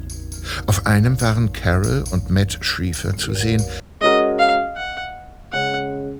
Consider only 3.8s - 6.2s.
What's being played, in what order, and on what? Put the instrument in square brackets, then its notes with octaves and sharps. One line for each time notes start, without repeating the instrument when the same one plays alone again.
[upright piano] G#3 C#4 F#4 A#4 [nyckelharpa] D#5
[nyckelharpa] F5
F#5
[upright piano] C#3 G#3 C#4 [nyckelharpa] F#5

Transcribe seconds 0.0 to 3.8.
Auf einem waren Carol und Matt Schriefer zu sehen,